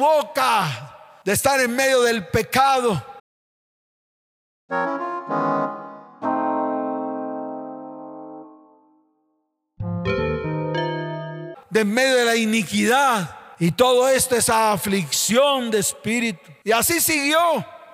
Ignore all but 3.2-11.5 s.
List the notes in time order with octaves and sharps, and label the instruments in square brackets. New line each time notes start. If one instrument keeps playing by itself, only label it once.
[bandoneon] F3 C4 A#4 C#5
C#4 E4
F4
D#3 E3 G#3 B3 C#4
[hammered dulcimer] D#3 A3 C4 D#4
[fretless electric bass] G#2 [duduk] F3
[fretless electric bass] E2 A2 G#3 [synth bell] G4 B4 C5
[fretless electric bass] D#2 D#3 A#3 [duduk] A4
[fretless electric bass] D#3 [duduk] D#4
[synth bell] F4 E5